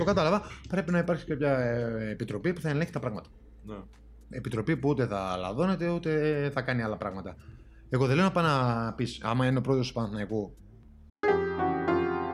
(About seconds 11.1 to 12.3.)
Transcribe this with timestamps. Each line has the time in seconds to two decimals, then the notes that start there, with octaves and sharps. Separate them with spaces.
11.23 G#4
11.28 F2 G4
11.58 C#3 E3 F#4
11.88 F2 F4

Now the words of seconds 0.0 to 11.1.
Το κατάλαβα. Πρέπει να υπάρχει κάποια ε, επιτροπή που θα ελέγχει τα πράγματα. Ναι. Επιτροπή που ούτε θα λαδώνεται ούτε θα κάνει άλλα πράγματα. Εγώ δεν λέω να πάει να πεις, άμα είναι ο πρόεδρος του Παναθηναϊκού,